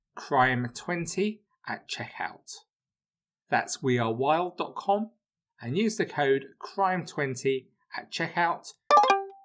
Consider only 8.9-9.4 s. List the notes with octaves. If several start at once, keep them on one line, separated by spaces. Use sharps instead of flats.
D5
G#5
C5
G4